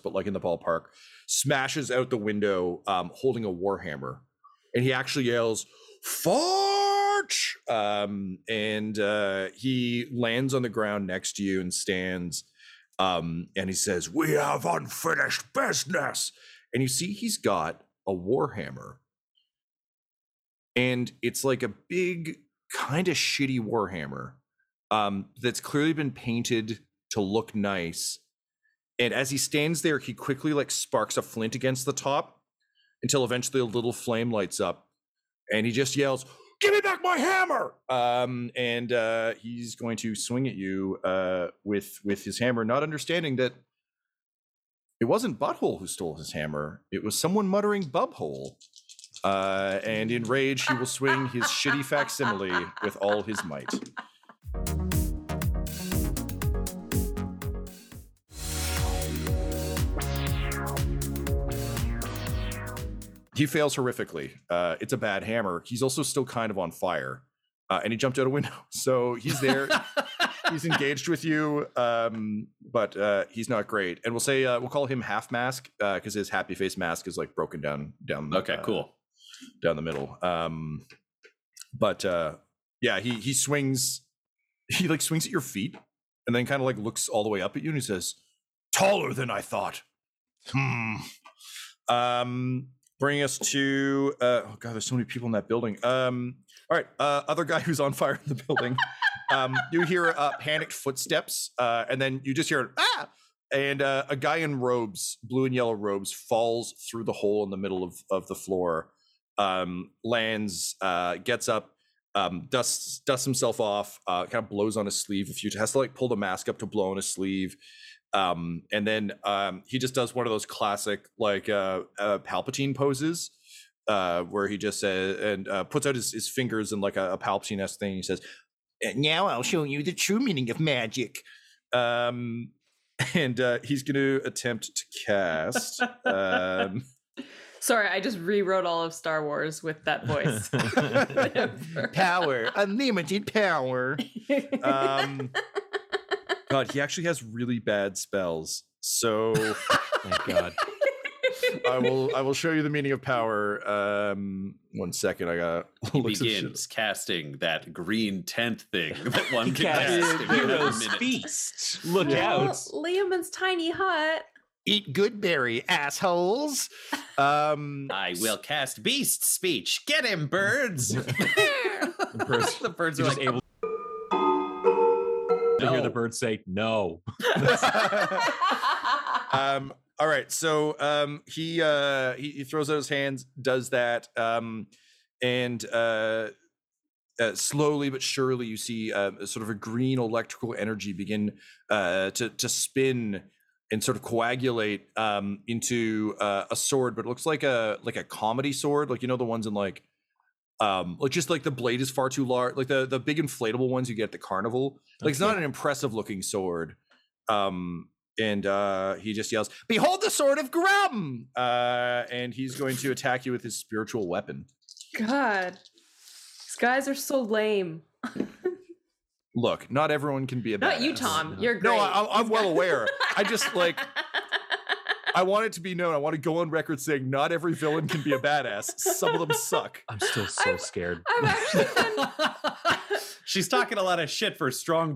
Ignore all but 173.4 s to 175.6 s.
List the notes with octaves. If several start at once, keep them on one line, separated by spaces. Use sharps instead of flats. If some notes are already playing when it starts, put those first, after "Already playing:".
A4
D4 F#4 F#5 A5 A#5 D#6
G4 A#4 A5 A#5
A#4 F#5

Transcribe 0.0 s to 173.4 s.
but like in the ballpark, smashes out the window um, holding a warhammer, and he actually yells "Forge!" Um, and uh, he lands on the ground next to you and stands um, and he says, "We have unfinished business." And you see, he's got a warhammer, and it's like a big, kind of shitty warhammer um, that's clearly been painted to look nice. And as he stands there, he quickly like sparks a flint against the top until eventually a little flame lights up, and he just yells, "Give me back my hammer!" Um, and uh, he's going to swing at you uh, with with his hammer, not understanding that it wasn't Butthole who stole his hammer; it was someone muttering "Bubhole." Uh, and in rage, he will swing his shitty facsimile with all his might. He fails horrifically. Uh, it's a bad hammer. He's also still kind of on fire, uh, and he jumped out a window. So he's there. he's engaged with you, um, but uh, he's not great. And we'll say uh, we'll call him half mask because his happy face mask is like broken down down. Okay, uh, cool. Down the middle. Um, but uh, yeah, he he swings. He like swings at your feet, and then kind of like looks all the way up at you, and he says, "Taller than I thought." Hmm. Um, bringing us to uh, oh god, there's so many people in that building. Um, all right, uh, other guy who's on fire in the building. um, you hear uh, panicked footsteps, uh, and then you just hear ah, and uh, a guy in robes, blue and yellow robes, falls through the hole in the middle of of the floor. Um, lands, uh, gets up, um, dusts dusts himself off, uh, kind of blows on his sleeve a few. Has to like pull the mask up to blow on his sleeve. Um, and then um, he just does one of those classic like uh, uh, Palpatine poses, uh, where he just says and uh, puts out his, his fingers in like a, a Palpatine esque thing. He says, "And now I'll show you the true meaning of magic." Um, and uh, he's going to attempt to cast. Sorry, I just rewrote all of Star Wars with that voice. power, unlimited power. Um, God, he actually has really bad spells. So Thank God. I will I will show you the meaning of power. Um, one second, I got He begins casting that green tent thing that one can Cast cast if you have a Heroes minute. Feast. Look Well, out. Leomund's tiny hut. Eat good berry, assholes. Um, I will cast beast speech. Get him, birds. The birds, the birds you're just like, able